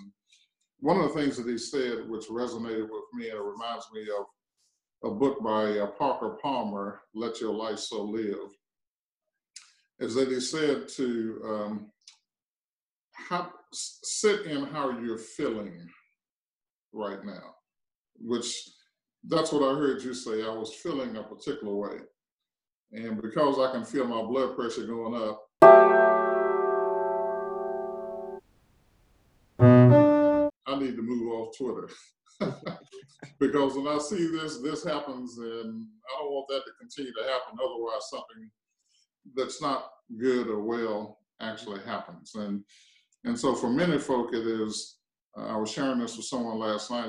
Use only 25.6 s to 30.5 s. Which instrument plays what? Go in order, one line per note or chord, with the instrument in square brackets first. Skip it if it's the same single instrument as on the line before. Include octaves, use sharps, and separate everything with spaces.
[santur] F#3 A3 G4 E5
[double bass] B2
D4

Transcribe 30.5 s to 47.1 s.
I need to move off Twitter. because when I see this, this happens, and I don't want that to continue to happen. Otherwise, something that's not good or well actually happens. And and so for many folk, it is. Uh, I was sharing this with someone last night.